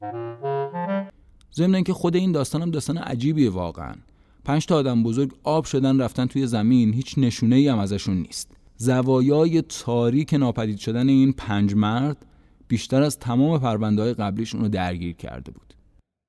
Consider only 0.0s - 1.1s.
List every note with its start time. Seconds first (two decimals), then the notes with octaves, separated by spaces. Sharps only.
0.02 G#2
0.11 A#2
0.42 C#3
0.73 F3
0.86 G3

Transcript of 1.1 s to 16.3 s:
ضمن اینکه خود این داستان هم داستان عجیبیه واقعا. پنج تا آدم بزرگ آب شدن رفتن توی زمین هیچ نشونه ای هم ازشون نیست. زوایای تاریک ناپدید شدن این پنج مرد بیشتر از تمام پرونده های قبلیش اونو درگیر کرده بود.